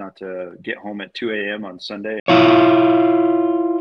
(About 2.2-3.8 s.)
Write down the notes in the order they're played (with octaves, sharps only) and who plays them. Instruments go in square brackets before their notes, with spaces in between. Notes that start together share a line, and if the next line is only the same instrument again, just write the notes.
[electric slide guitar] E4 F4 C#5